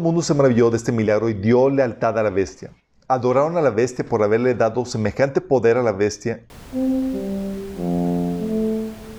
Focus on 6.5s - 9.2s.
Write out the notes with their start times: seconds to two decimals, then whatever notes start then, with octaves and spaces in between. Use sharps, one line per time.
6.74 C4
7.13 G3
7.76 F2
8.40 A3